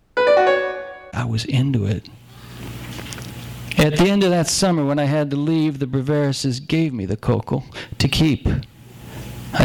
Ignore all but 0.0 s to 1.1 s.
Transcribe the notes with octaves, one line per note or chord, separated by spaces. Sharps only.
B4
D5
F#4
C#5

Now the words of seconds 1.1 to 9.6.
I was into it. At the end of that summer, when I had to leave, the Brevarises gave me the kokle to keep. I